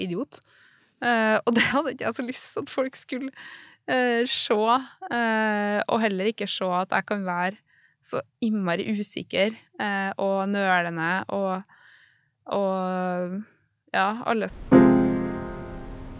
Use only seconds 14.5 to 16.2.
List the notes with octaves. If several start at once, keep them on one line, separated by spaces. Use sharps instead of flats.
C3 F3 G#3 C4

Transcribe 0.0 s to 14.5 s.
idiot. Eh, og det hadde ikke jeg så lyst til at folk skulle eh, se, eh, og heller ikke se at jeg kan være så innmari usikker eh, og nølende og, og ja, alle